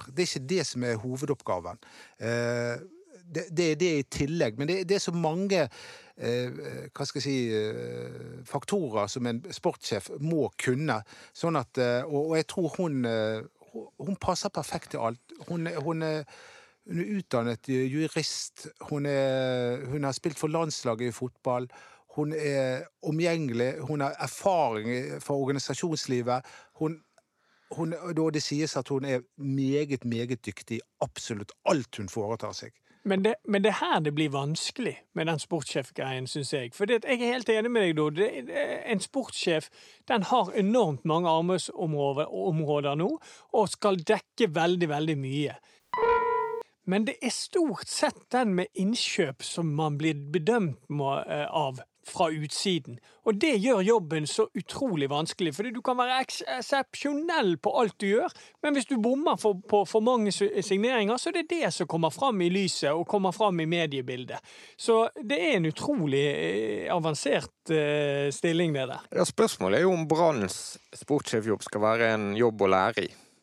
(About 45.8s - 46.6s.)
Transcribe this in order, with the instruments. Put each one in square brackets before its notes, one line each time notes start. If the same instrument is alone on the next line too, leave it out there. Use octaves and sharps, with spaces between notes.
[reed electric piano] B5
A4
A#4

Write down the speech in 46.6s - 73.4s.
Men det er stort sett den med innkjøp som man blir bedømt eh, av fra utsiden. Og det gjør jobben så utrolig vanskelig, fordi du kan være eks- eksepsjonell på alt du gjør, men hvis du bommer for, på for mange signeringer, så er det det som kommer fram i lyset og kommer fram i mediebildet. Så det er en utrolig eh, avansert uh, stilling, det der. Ja, spørsmålet er jo om Branns sportssjefjobb skal være en jobb å lære i.